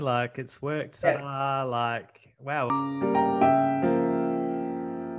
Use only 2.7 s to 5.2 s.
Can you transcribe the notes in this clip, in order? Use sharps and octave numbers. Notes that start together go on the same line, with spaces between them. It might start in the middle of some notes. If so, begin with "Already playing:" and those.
Already playing: C#3 A#5 D6
G3 A#3
G5 A#5
C#3 E5 G5
F3 A#3